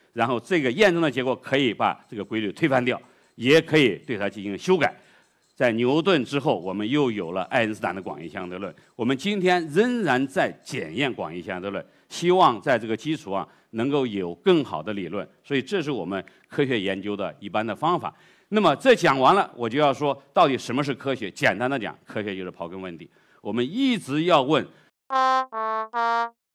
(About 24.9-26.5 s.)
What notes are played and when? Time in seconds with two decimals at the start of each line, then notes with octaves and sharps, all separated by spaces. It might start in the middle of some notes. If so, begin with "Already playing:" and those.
25.11 C4
25.53 A3
25.94 A#3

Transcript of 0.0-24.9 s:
然后这个验证的结果可以把这个规律推翻掉，也可以对它进行修改。在牛顿之后，我们又有了爱因斯坦的广义相对论。我们今天仍然在检验广义相对论。希望在这个基础上能够有更好的理论，所以这是我们科学研究的一般的方法。那么这讲完了，我就要说到底什么是科学？简单的讲，科学就是刨根问底。我们一直要问